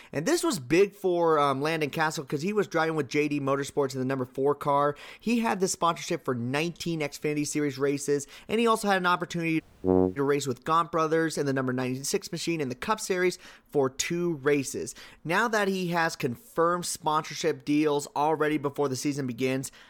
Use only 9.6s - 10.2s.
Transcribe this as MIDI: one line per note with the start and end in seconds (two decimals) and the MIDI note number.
9.85 10.05 42